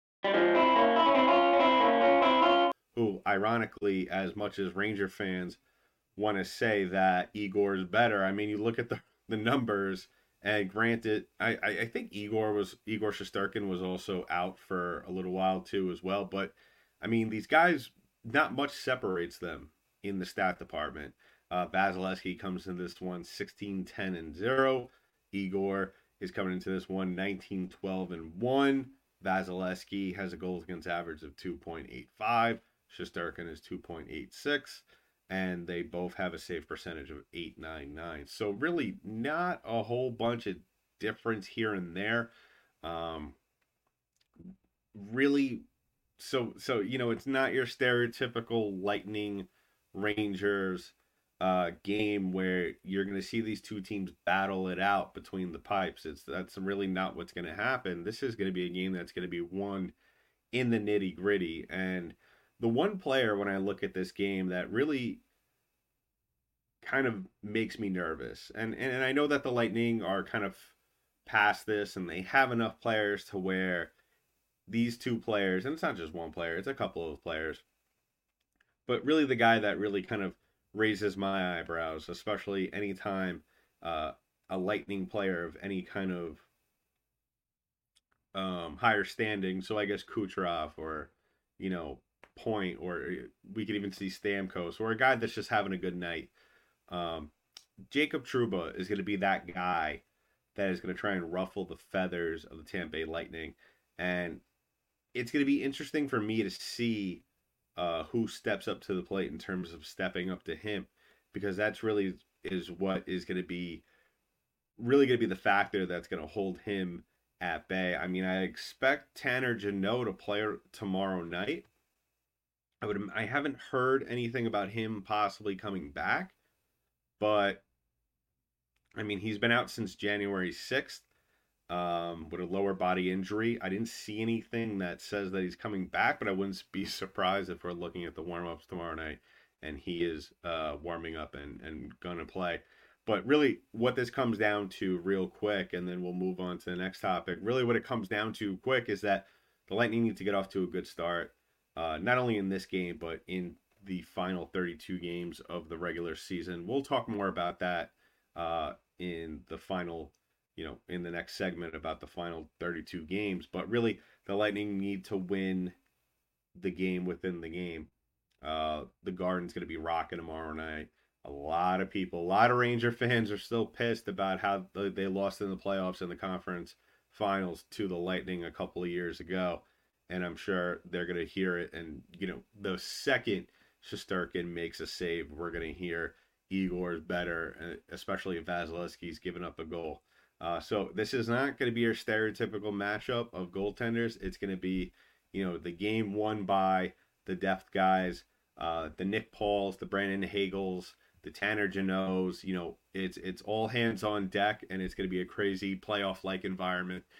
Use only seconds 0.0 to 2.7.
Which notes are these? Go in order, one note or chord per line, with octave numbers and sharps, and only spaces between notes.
G3
F3 G#3
C4 E4
A#3 C#4
E4
C#4
C4 E4
C#4 F4
C#4
C4 E4
A#3 C#4
C#4 F4
C4 E4
C#4 F4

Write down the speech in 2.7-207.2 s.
who, ironically, as much as Ranger fans want to say that Igor is better, I mean, you look at the the numbers. And granted, I, I think Igor was Igor Shesterkin was also out for a little while too as well, but I mean, these guys, not much separates them in the stat department. Uh, Vasilevskiy comes into this one 16, 10, and 0. Igor is coming into this one 19, 12, and 1. Vasilevskiy has a goals against average of 2.85. Shesterkin is 2.86. And they both have a save percentage of 899. So, really, not a whole bunch of difference here and there. Um, really, so so you know it's not your stereotypical lightning rangers uh, game where you're going to see these two teams battle it out between the pipes. It's that's really not what's going to happen. This is going to be a game that's going to be won in the nitty gritty and the one player when i look at this game that really kind of makes me nervous and and, and i know that the lightning are kind of past this, and they have enough players to where these two players, and it's not just one player, it's a couple of players, but really the guy that really kind of raises my eyebrows, especially anytime uh, a Lightning player of any kind of um, higher standing. So I guess Kucherov or, you know, Point, or we could even see Stamkos, or a guy that's just having a good night. Um, Jacob Trouba is going to be that guy that is going to try and ruffle the feathers of the Tampa Bay Lightning. And it's going to be interesting for me to see uh, who steps up to the plate in terms of stepping up to him, because that's really is what is going to be really going to be the factor that's going to hold him at bay. I mean, I expect Tanner Jeannot to play tomorrow night. I would I haven't heard anything about him possibly coming back, but I mean, he's been out since January 6th um, with a lower body injury. I didn't see anything that says that he's coming back, but I wouldn't be surprised if we're looking at the warm ups tomorrow night and he is uh, warming up and, and going to play. But really, what this comes down to, real quick, and then we'll move on to the next topic. Really, what it comes down to, quick, is that the Lightning need to get off to a good start, uh, not only in this game, but in the final 32 games of the regular season. We'll talk more about that uh, in the final, you know, in the next segment about the final 32 games. But really, the Lightning need to win the game within the game. Uh, the Garden's going to be rocking tomorrow night. A lot of people, a lot of Ranger fans are still pissed about how they lost in the playoffs and the conference finals to the Lightning a couple of years ago. And I'm sure they're going to hear it. And, you know, the second Shesterkin makes a save, we're going to hear Igor's better, uh, especially if Vasilevskiy's given up a goal. Uh, so this is not going to be your stereotypical matchup of goaltenders. It's going to be, you know, the game won by the depth guys, uh, the Nick Pauls, the Brandon Hagels, the Tanner Jeannots. You know, it's it's all hands on deck, and it's going to be a crazy playoff like environment